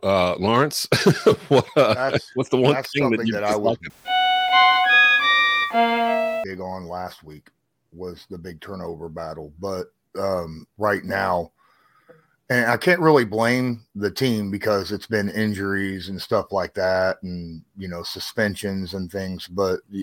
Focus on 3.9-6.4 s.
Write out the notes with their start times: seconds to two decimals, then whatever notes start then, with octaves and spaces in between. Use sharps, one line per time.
4.07 F#5
4.50 F#5 C6
4.87 D#6 G#6
5.22 D6 A#6
5.73 A#3 F5
6.08 E5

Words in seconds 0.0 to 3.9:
Uh, Lawrence, what, uh, what's the one That's thing that something you that, I was dislike?